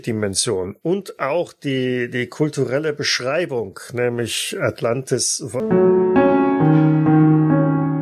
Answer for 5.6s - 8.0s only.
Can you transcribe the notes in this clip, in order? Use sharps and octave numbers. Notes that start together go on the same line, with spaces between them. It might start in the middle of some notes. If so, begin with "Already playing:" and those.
Already playing: A3
F#3
C#4
D#3
D#3
C#4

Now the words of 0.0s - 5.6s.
Dimension und auch die, die kulturelle Beschreibung, nämlich Atlantis